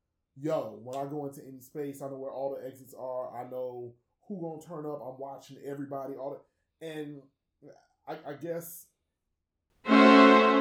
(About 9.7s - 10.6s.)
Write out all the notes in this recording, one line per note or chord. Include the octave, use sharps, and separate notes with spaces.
A3 C#4 F#4 C5 E5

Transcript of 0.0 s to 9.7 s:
yo, when I go into any space, I know where all the exits are. I know who gonna turn up. I'm watching everybody. All that, and I, I guess